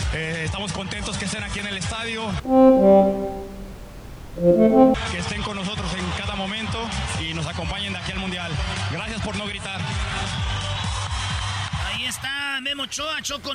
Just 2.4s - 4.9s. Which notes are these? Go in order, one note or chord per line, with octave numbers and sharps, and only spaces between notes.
C4
G3
F3
A3
C4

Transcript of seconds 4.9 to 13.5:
que estén con nosotros en cada momento y nos acompañen de aquí al Mundial. Gracias por no gritar. Ahí está Memo Ochoa, Choco.